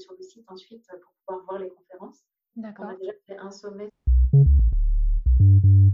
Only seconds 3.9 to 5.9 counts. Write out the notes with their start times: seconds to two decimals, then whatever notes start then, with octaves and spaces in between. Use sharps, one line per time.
4.07 B1
4.33 C#3
4.46 C#2
4.59 A1
4.72 D1
5.26 B1
5.40 G2
5.64 G2